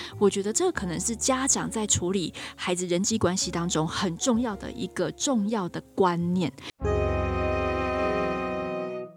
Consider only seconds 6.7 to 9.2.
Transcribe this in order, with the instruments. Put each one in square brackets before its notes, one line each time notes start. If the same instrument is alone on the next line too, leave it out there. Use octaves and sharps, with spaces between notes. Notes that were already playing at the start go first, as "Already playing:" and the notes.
[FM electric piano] C#2 F#2 G#4 [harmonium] B2 [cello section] E3 F#3 D#5 [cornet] C4